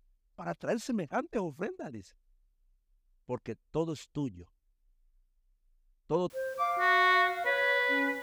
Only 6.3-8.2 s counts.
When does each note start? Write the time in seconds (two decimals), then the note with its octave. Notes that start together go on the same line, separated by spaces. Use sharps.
6.34 C5
6.59 F5 D6
6.79 F#4
7.46 B4 C#5
7.89 C#4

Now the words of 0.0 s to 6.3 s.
para traer semejante ofrenda? Dice, porque todo es tuyo, todo